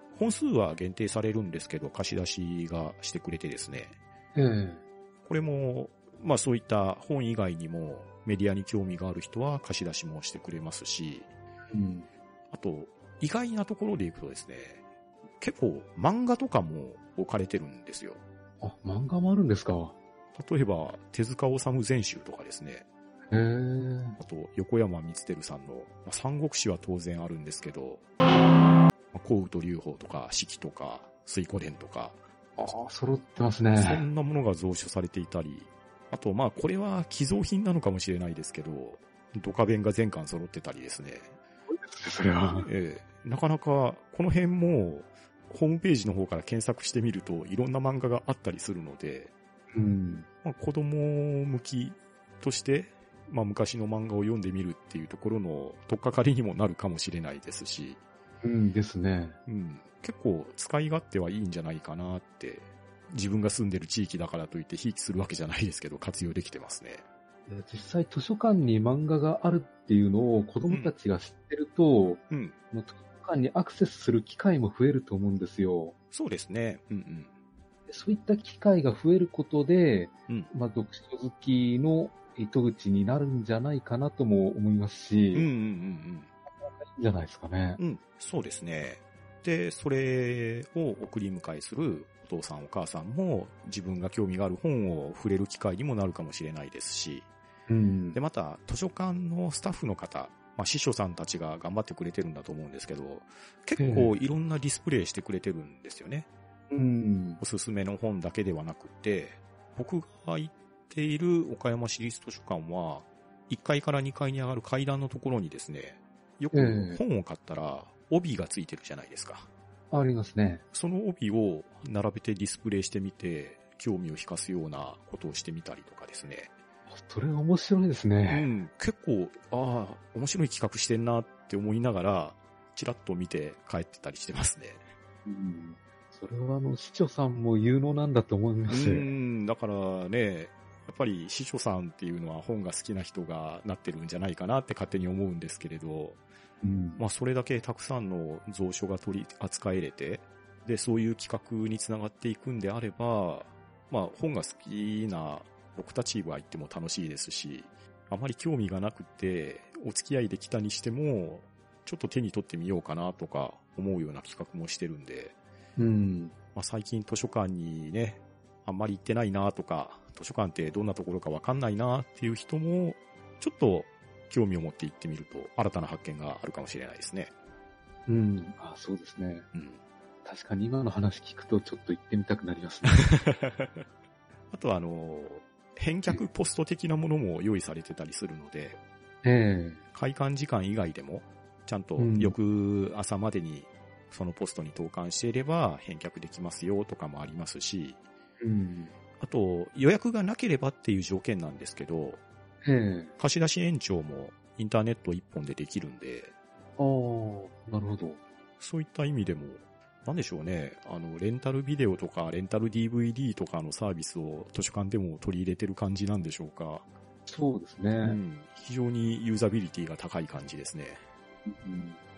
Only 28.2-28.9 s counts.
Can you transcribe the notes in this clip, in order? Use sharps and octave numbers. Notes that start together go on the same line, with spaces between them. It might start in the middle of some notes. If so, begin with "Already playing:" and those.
Already playing: E3 G3 C4
F#4